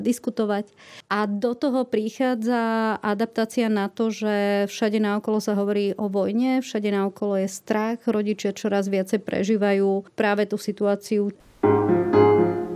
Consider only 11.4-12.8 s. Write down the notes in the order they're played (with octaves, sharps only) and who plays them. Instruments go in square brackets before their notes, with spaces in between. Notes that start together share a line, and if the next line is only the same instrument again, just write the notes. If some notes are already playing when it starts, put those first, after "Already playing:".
[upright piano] G#2 G4
F3
G#2 G#4
F3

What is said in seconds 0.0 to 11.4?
diskutovať. A do toho prichádza adaptácia na to, že všade naokolo sa hovorí o vojne, všade naokolo je strach, rodičia čoraz viacej prežívajú práve tú situáciu,